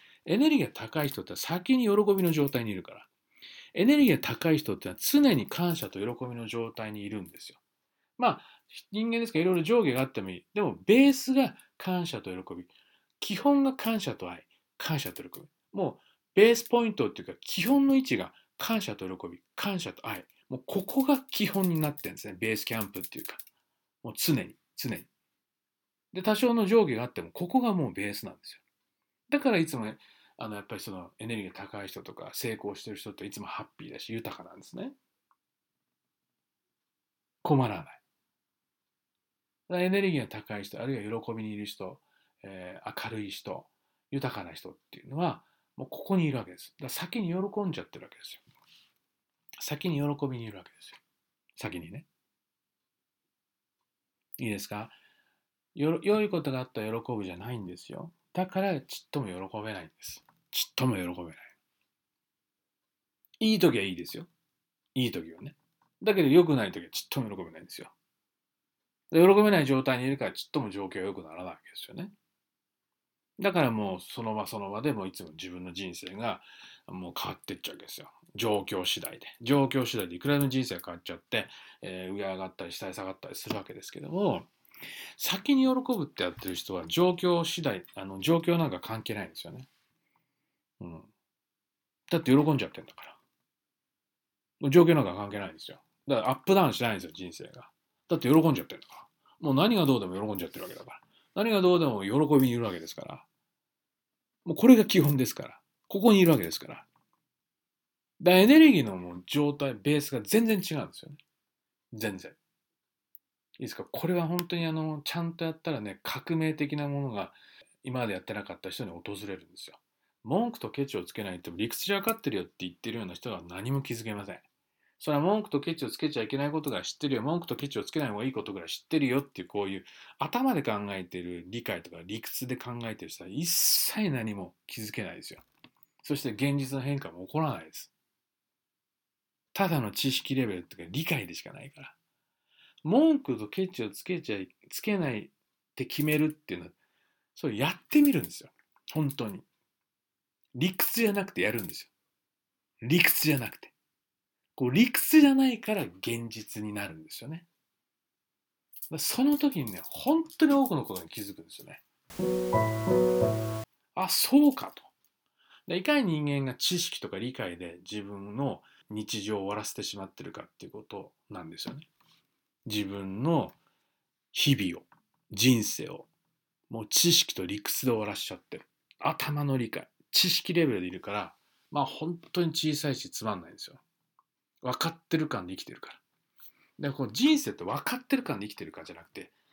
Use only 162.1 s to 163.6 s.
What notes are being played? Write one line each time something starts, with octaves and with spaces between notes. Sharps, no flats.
F#3 B3
A2 B5
F#3 B3
A2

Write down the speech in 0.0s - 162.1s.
エネルギーが高い人って先に喜びの状態にいるから。エネルギーが高い人ってのは常に感謝と喜びの状態にいるんですよ。まあ、人間ですからいろいろ上下があってもいい。でも、ベースが感謝と喜び。基本が感謝と愛。感謝と喜び。もう、ベースポイントっていうか、基本の位置が感謝と喜び。感謝と愛。もう、ここが基本になってるんですね。ベースキャンプっていうか。もう常に、常に。で、多少の上下があっても、ここがもうベースなんですよ。だからいつもね、あのやっぱりそのエネルギーが高い人とか成功してる人っていつもハッピーだし豊かなんですね。困らない。エネルギーが高い人、あるいは喜びにいる人、えー、明るい人、豊かな人っていうのは、もうここにいるわけです。だから先に喜んじゃってるわけですよ。先に喜びにいるわけですよ。先にね。いいですか？よ良いことがあったら喜ぶじゃないんですよ。だからちっとも喜べないんです。ちっとも喜べない。いい時はいいですよ。いい時はね。だけど良くない時はちっとも喜べないんですよ。喜べない状態にいるからちっとも状況が良くならないわけですよね。だからもうその場その場でもういつも自分の人生がもう変わってっちゃうわけですよ。状況次第で。状況次第でいくらでも人生が変わっちゃって、えー上上がったり下へ下がったりするわけですけども、先に喜ぶってやってる人は状況次第、あの状況なんか関係ないんですよね。うん。だって喜んじゃってんだから。状況なんか関係ないんですよ。だからアップダウンしないんですよ、人生が。だって喜んじゃってんだから。もう何がどうでも喜んじゃってるわけだから。何がどうでも喜びにいるわけですから。もうこれが基本ですから。ここにいるわけですから。だからエネルギーのもう状態、ベースが全然違うんですよね。全然。いいですか？これは本当にあの、ちゃんとやったらね、革命的なものが今までやってなかった人に訪れるんですよ。文句とケチをつけないと理屈じゃ分かってるよって言ってるような人は何も気づけません。それは文句とケチをつけちゃいけないことが知ってるよ。文句とケチをつけない方がいいことぐらい知ってるよっていうこういう頭で考えてる理解とか理屈で考えてる人は一切何も気づけないですよ。そして現実の変化も起こらないです。ただの知識レベルっていうか理解でしかないから。文句とケチをつけちゃい、つけないって決めるっていうのは、それやってみるんですよ。本当に。理屈じゃなくてやるんですよ。理屈じゃなくて。こう理屈じゃないから現実になるんですよね。その時にね、本当に多くのことに気づくんですよね。